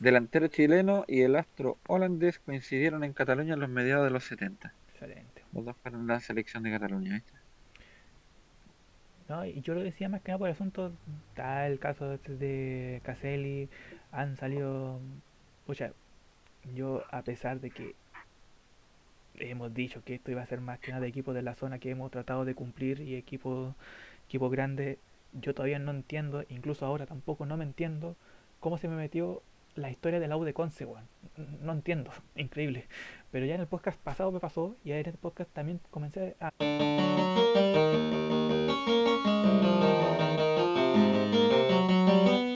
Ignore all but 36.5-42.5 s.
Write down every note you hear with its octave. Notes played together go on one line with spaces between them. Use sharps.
D3
D3
F#3
F#3
A#3
G3
D#3
D#2
D#2
D#2
D#2
C#4
A#3
C#4
G#3
C2
F3
D#3
E2
D#3
D#3
F3
C3
G#2
G#2
A#3
C3
F#3
F#3
G3
B3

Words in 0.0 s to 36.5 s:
Delantero chileno y el astro holandés coincidieron en Cataluña en los mediados de los 70. Excelente. Los dos fueron la selección de Cataluña, ¿viste? No, y yo lo decía más que nada por el asunto, está el caso este de Caselli, han salido, pucha, yo a pesar de que hemos dicho que esto iba a ser más que nada equipos de la zona que hemos tratado de cumplir y equipos equipo grandes, yo todavía no entiendo, incluso ahora tampoco no me entiendo cómo se me metió la historia del U de Conce, weón. No entiendo, increíble. Pero ya en el podcast pasado me pasó y en el podcast también comencé a